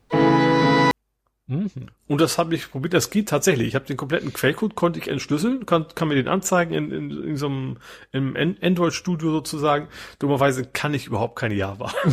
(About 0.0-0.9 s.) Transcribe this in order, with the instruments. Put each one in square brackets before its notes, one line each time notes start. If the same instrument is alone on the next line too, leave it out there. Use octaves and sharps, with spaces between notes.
[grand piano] C#3 E3 A3 [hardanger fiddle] B4
[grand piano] C#3 E3 A3